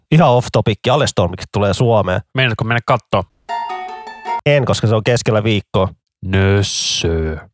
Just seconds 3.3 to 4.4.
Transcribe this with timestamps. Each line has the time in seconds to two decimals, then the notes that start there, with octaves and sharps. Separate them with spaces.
3.49 F5 A5 A#5
3.69 F#4 D#6
3.88 A4
4.07 A5
4.25 F#4 A#4 F5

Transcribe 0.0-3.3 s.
Ihan off topic. Alestormiksi tulee Suomeen. Meinaatko mennä kattoo?